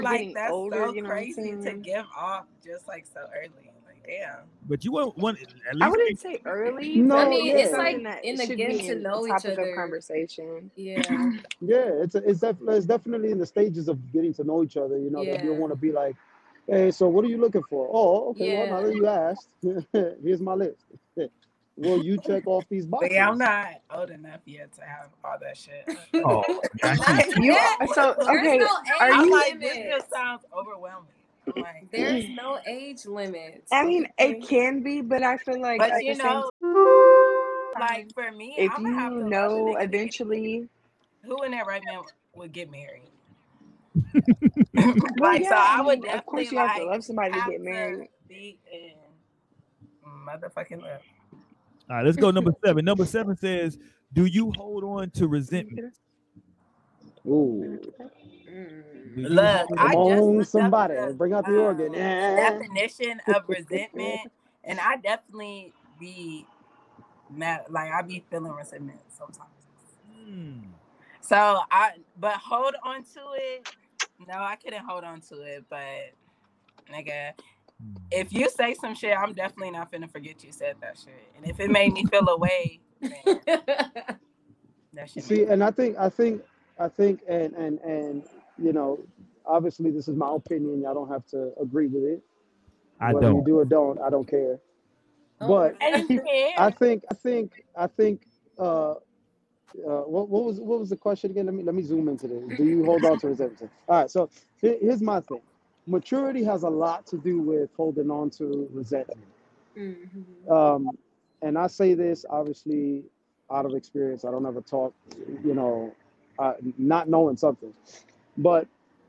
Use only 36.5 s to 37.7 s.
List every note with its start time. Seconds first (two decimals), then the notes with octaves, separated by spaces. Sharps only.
36.63 F4
36.74 G4
36.85 C5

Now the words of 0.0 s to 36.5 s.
like getting that's older, so you know crazy to give off just like so early. Like, damn. But you want one at I wouldn't say early. No, I mean, it's it's like that in the should getting to in know a each of other. conversation. Yeah, Yeah, it's it's, def- it's definitely in the stages of getting to know each other. You know, that you yeah. want to be like, Hey, so what are you looking for? Oh, okay. Well, now that you asked, here's my list. Will you check off these boxes? But yeah, I'm not old enough yet to have all that shit. Oh, You Yeah, so There's okay. no are you- like, this just sounds overwhelming. I'm like, There's no age limit. I mean, it can be, but I feel like but you know,